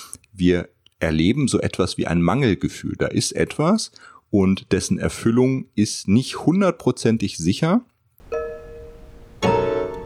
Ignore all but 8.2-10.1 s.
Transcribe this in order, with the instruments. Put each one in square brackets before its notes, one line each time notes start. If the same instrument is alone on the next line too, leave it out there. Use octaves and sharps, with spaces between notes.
[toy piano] A#4 D#5
[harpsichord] B1 C#4 C#6 [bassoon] F#2 [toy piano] D#4 G4 A#5 [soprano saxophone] A4